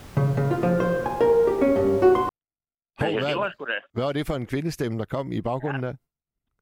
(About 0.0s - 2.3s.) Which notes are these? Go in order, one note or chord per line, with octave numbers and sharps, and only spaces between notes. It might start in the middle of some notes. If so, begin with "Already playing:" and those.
C#3
C#3
F4
F3
C5
G#5
A#4
G4
C#4
G2
F#4
C6